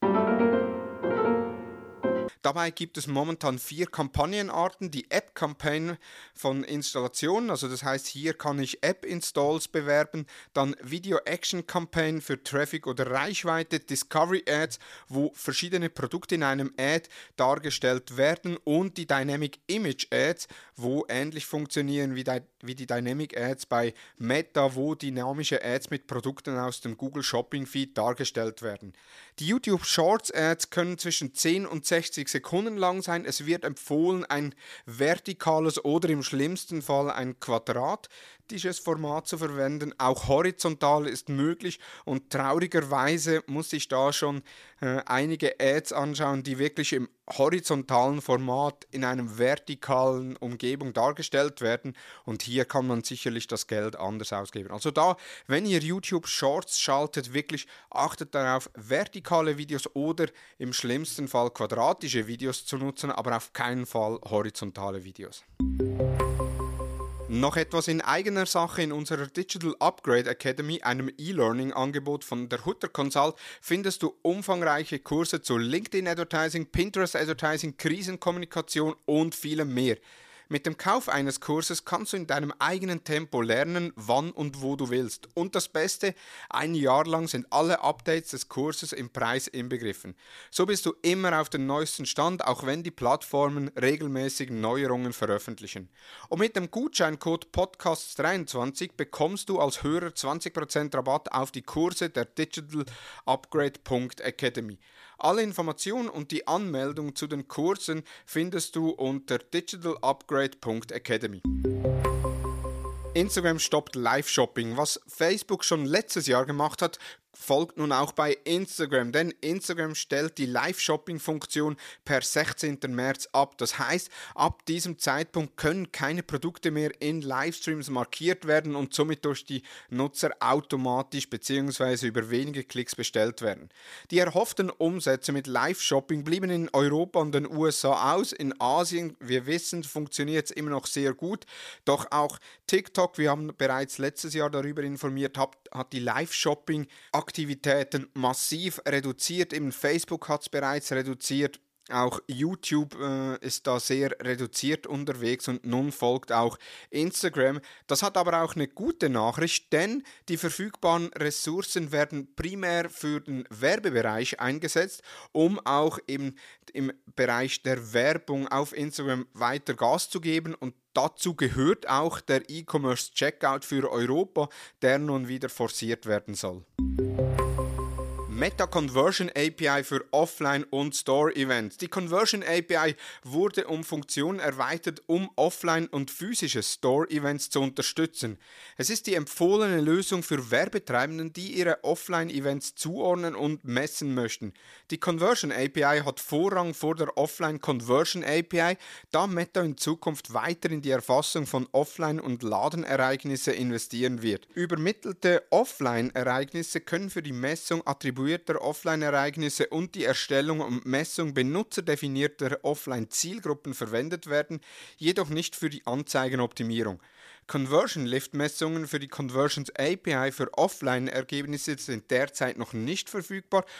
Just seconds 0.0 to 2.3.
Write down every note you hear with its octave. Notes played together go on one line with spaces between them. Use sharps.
A1 G2 F#3 G3 G4
A3 A4
A#3 A#4
A#3 A#4
C4 C5
C2 A#2 F#3 C5
A#4
A4
A#3 A#4
A2 F#3 C4 C5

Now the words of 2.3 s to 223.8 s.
Dabei gibt es momentan vier Kampagnenarten. Die App-Campaign von Installationen, also das heißt, hier kann ich App-Installs bewerben, dann Video-Action-Campaign Campaign für Traffic oder Reichweite, Discovery Ads, wo verschiedene Produkte in einem Ad dargestellt werden und die Dynamic Image Ads, wo ähnlich funktionieren wie, wie die Dynamic Ads bei Meta, wo dynamische Ads mit Produkten aus dem Google Shopping Feed dargestellt werden. Die YouTube Shorts Ads können zwischen 10 und 60 Sekunden lang sein. Es wird empfohlen, ein vertikales oder im schlimmsten Fall ein quadratisches Format zu verwenden. Auch horizontal ist möglich wirklich und traurigerweise muss ich da schon äh, einige Ads anschauen, die wirklich im horizontalen Format in einem vertikalen Umgebung dargestellt werden und hier kann man sicherlich das Geld anders ausgeben. Also da, wenn ihr YouTube Shorts schaltet, wirklich achtet darauf, vertikale Videos oder im schlimmsten Fall quadratische Videos zu nutzen, aber auf keinen Fall horizontale Videos. Noch etwas in eigener Sache in unserer Digital Upgrade Academy, einem E-Learning-Angebot von der Hutter Consult, findest du umfangreiche Kurse zu LinkedIn Advertising, Pinterest Advertising, Krisenkommunikation und vielem mehr. Mit dem Kauf eines Kurses kannst du in deinem eigenen Tempo lernen, wann und wo du willst. Und das Beste, ein Jahr lang sind alle Updates des Kurses im Preis inbegriffen. So bist du immer auf dem neuesten Stand, auch wenn die Plattformen regelmäßig Neuerungen veröffentlichen. Und mit dem Gutscheincode Podcasts23 bekommst du als Hörer 20% Rabatt auf die Kurse der Digital Upgrade.academy. Alle Informationen und die Anmeldung zu den Kursen findest du unter digitalupgrade.academy. Instagram stoppt Live-Shopping. Was Facebook schon letztes Jahr gemacht hat, folgt nun auch bei Instagram, denn Instagram stellt die Live-Shopping-Funktion per 16. März ab. Das heißt, ab diesem Zeitpunkt können keine Produkte mehr in Livestreams markiert werden und somit durch die Nutzer automatisch bzw. über wenige Klicks bestellt werden. Die erhofften Umsätze mit Live-Shopping blieben in Europa und den USA aus. In Asien, wir wissen, funktioniert es immer noch sehr gut. Doch auch TikTok, wir haben bereits letztes Jahr darüber informiert, hat, die Live-Shopping Aktivitäten massiv reduziert. Eben Facebook hat es bereits reduziert. Auch YouTube äh, ist da sehr reduziert unterwegs und nun folgt auch Instagram. Das hat aber auch eine gute Nachricht, denn die verfügbaren Ressourcen werden primär für den Werbebereich eingesetzt, um auch im, im Bereich der Werbung auf Instagram weiter Gas zu geben und Dazu gehört auch der E-Commerce Checkout für Europa, der nun wieder forciert werden soll. Música Meta Conversion API für Offline- und Store-Events. Die Conversion API wurde um Funktionen erweitert, um Offline- und physische Store-Events zu unterstützen. Es ist die empfohlene Lösung für Werbetreibenden, die ihre Offline-Events zuordnen und messen möchten. Die Conversion API hat Vorrang vor der Offline Conversion API, da Meta in Zukunft weiter in die Erfassung von Offline- und Ladenereignisse investieren wird. Übermittelte Offline-Ereignisse können für die Messung attribuiert evaluierter Offline-Ereignisse und die Erstellung und Messung benutzerdefinierter Offline-Zielgruppen verwendet werden, jedoch nicht für die Anzeigenoptimierung. Conversion Lift Messungen für die Conversions API für Offline-Ergebnisse sind derzeit noch nicht verfügbar,